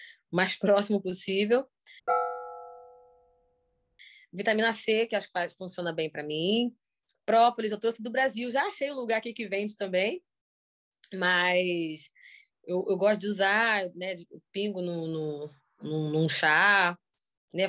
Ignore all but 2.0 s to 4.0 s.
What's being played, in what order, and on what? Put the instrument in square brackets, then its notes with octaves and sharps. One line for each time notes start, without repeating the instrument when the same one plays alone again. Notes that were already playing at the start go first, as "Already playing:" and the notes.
[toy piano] B4 F5 F#5 G#5 E6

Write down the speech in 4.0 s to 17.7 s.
Vitamina C, que acho que faz, funciona bem para mim. Própolis, eu trouxe do Brasil, já achei um lugar aqui que vende também, mas eu, eu gosto de usar, né? Pingo no, no, num, num chá, né?